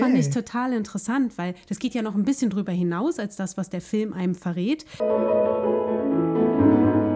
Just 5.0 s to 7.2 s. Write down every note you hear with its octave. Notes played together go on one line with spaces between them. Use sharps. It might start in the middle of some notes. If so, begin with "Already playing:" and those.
Already playing: A3 B4 D#5
A4 C#5
A3
C#5
B4 D#5
A3
A4 C#5
A3 G#4 B4
A3
C#4
E3
A3 B3
C#4
G#2
B3
G#2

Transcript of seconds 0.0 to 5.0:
fand ich total interessant, weil das geht ja noch ein bisschen drüber hinaus als das, was der Film einem verrät,